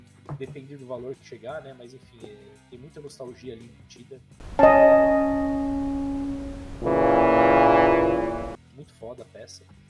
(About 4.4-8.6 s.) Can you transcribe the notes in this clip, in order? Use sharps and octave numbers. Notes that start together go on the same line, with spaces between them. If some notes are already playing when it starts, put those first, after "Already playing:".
C#4 D#5 A5
A#2 C#3 E3